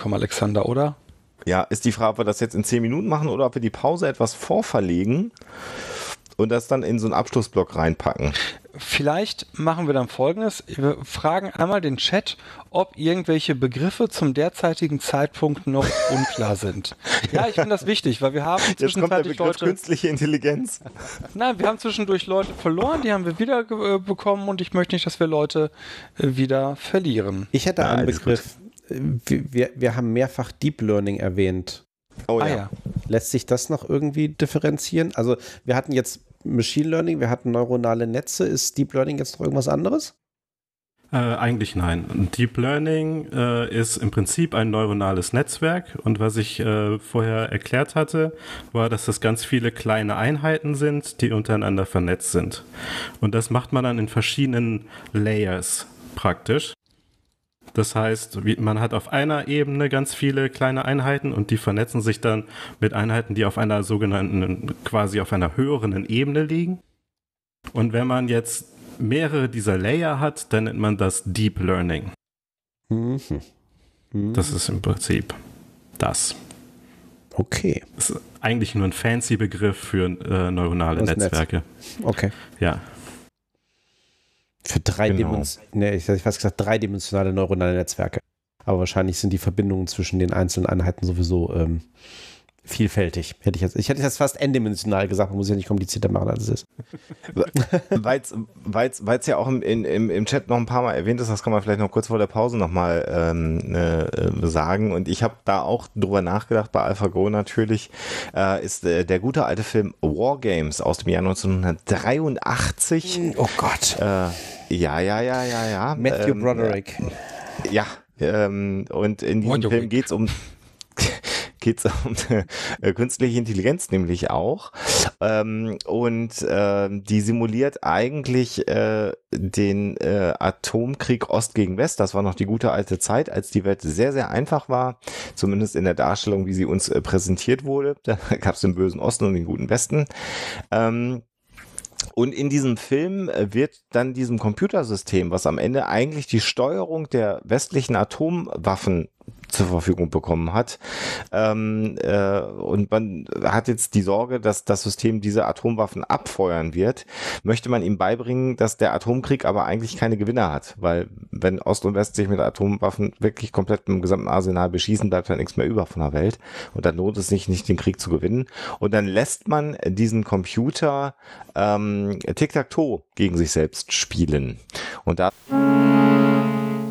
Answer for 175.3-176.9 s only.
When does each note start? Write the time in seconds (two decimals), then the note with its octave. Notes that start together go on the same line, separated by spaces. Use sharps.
175.52 C#3 G#3 A3 C#4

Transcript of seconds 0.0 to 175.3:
kommen, Alexander, oder? Ja, ist die Frage, ob wir das jetzt in zehn Minuten machen oder ob wir die Pause etwas vorverlegen und das dann in so einen Abschlussblock reinpacken. Vielleicht machen wir dann folgendes. Wir fragen einmal den Chat, ob irgendwelche Begriffe zum derzeitigen Zeitpunkt noch unklar sind. Ja, ich finde das wichtig, weil wir haben zwischenzeitlich Leute. Künstliche Intelligenz. Nein, wir haben zwischendurch Leute verloren, die haben wir wieder äh, bekommen und ich möchte nicht, dass wir Leute äh, wieder verlieren. Ich hätte einen Begriff. Wir, wir haben mehrfach Deep Learning erwähnt. Oh ah, ja. Lässt sich das noch irgendwie differenzieren? Also wir hatten jetzt Machine Learning, wir hatten neuronale Netze. Ist Deep Learning jetzt noch irgendwas anderes? Äh, eigentlich nein. Deep Learning äh, ist im Prinzip ein neuronales Netzwerk und was ich äh, vorher erklärt hatte, war, dass das ganz viele kleine Einheiten sind, die untereinander vernetzt sind. Und das macht man dann in verschiedenen Layers praktisch. Das heißt, man hat auf einer Ebene ganz viele kleine Einheiten und die vernetzen sich dann mit Einheiten, die auf einer sogenannten, quasi auf einer höheren Ebene liegen. Und wenn man jetzt mehrere dieser Layer hat, dann nennt man das Deep Learning. Mhm. Mhm. Das ist im Prinzip das. Okay. Das ist eigentlich nur ein fancy Begriff für äh, neuronale das Netzwerke. Netz. Okay. Ja. Für dreidimensionale, genau. nee, ich hätte fast gesagt dreidimensionale neuronale Netzwerke. Aber wahrscheinlich sind die Verbindungen zwischen den einzelnen Einheiten sowieso ähm, vielfältig. Hätte ich, jetzt, ich hätte jetzt fast n-dimensional gesagt, man muss ja nicht komplizierter machen, als es ist. Weil es ja auch im, im, im Chat noch ein paar Mal erwähnt ist, das kann man vielleicht noch kurz vor der Pause nochmal ähm, äh, sagen. Und ich habe da auch drüber nachgedacht, bei AlphaGo natürlich, äh, ist äh, der gute alte Film War Games aus dem Jahr 1983. Oh Gott. Äh, ja, ja, ja, ja, ja. Matthew ähm, Broderick. Ja, ähm, und in diesem Broderick. Film geht es um geht es um äh, künstliche Intelligenz nämlich auch. Ähm, und äh, die simuliert eigentlich äh, den äh, Atomkrieg Ost gegen West. Das war noch die gute alte Zeit, als die Welt sehr, sehr einfach war, zumindest in der Darstellung, wie sie uns äh, präsentiert wurde. Da gab es den bösen Osten und den guten Westen. Ähm, und in diesem Film äh, wird dann diesem Computersystem, was am Ende eigentlich die Steuerung der westlichen Atomwaffen zur Verfügung bekommen hat. Ähm, äh, und man hat jetzt die Sorge, dass das System diese Atomwaffen abfeuern wird. Möchte man ihm beibringen, dass der Atomkrieg aber eigentlich keine Gewinner hat, weil wenn Ost und West sich mit Atomwaffen wirklich komplett im gesamten Arsenal beschießen, bleibt halt nichts mehr über von der Welt. Und dann lohnt es sich nicht, den Krieg zu gewinnen. Und dann lässt man diesen Computer ähm, Tic-Tac-Toe gegen sich selbst spielen. Und da